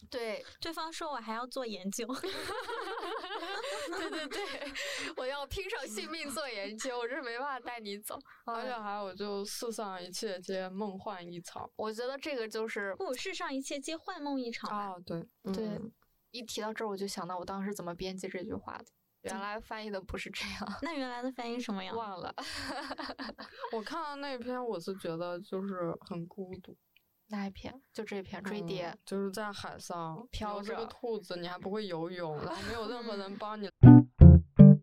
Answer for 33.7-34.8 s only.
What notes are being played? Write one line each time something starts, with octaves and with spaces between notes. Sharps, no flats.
B2 G#3 B3 D4
E2 C#3 F3
D3 G3